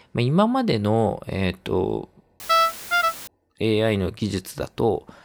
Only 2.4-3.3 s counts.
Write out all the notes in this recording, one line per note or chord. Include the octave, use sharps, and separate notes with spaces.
E5
F5
E5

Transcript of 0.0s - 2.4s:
まあ、今までの、え、ー、と、